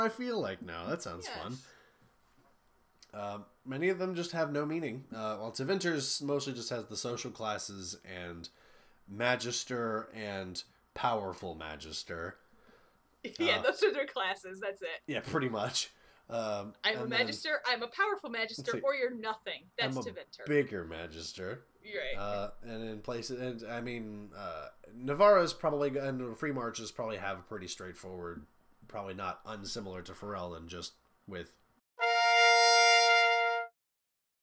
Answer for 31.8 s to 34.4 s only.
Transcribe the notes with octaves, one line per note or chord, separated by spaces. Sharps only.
A#4 F5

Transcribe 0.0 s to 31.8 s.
I feel like now. That sounds fun. Yes. Um, many of them just have no meaning. Uh, while Tevinters mostly just has the social classes and Magister and Powerful Magister. yeah, Uh, those are their classes. That's it. Yeah, pretty much. Um, I'm a and then magister. I'm a powerful magister, see. or you're nothing. That's I'm a bigger Magister. Right. Uh, and in places, and I mean, uh, Nevarra's probably and Free Marches probably have a pretty straightforward, probably not unsimilar to Ferelden, just with,